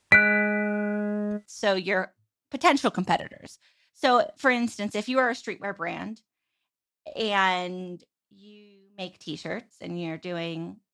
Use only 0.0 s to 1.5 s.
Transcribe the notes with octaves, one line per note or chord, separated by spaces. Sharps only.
G#3 F#6 B6 D7